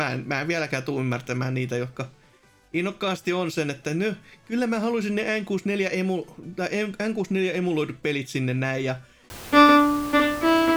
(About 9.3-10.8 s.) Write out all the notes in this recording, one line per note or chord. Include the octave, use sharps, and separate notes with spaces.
D4
D4
E4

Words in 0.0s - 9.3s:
Mä en, mä en vieläkään tule ymmärtämään niitä, jotka innokkaasti on sen, että no, kyllä mä haluaisin ne N64, emu, tai N64 emuloidut pelit sinne näin, ja